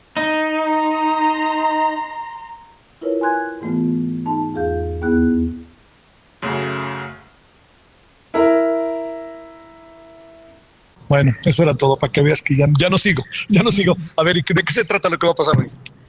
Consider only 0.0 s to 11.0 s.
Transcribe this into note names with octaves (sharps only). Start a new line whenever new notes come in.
D#4
A#5 C6
E4 F4 A#4 B4 C#5
G#5 C6 F#6 G#6
G#2 E3 A3 B3 F4
G#2 D#4 A5
E2 F4 G#4 F5 G6
D#2 B3 E4 G#4 F#6
F#2 C#3 A3 F#4
E4 A#4 A#5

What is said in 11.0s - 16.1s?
Bueno, eso era todo, para que veas que ya, ya no sigo, ya no sigo. A ver, ¿de qué se trata lo que va a pasar hoy?